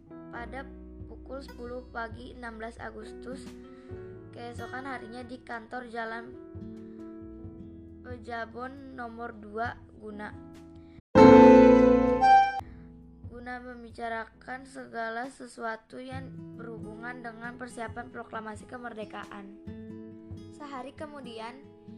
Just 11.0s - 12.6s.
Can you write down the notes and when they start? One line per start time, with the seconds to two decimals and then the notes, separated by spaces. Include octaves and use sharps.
11.15 A#1 C4 A4 B4 C5
12.21 G5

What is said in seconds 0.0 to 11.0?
pada pukul 10 pagi 16 Agustus keesokan harinya di kantor Jalan Pejabon nomor 2 guna